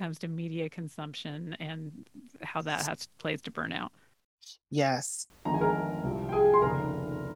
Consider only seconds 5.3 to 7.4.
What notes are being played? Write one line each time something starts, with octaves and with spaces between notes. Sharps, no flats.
G1 F2 D#3 G#3 A#5
G#5
A#4 A#5
C2 C3 F3
G5
G#4 G#5
C6
F1 D#2 C#3 A#4 A#5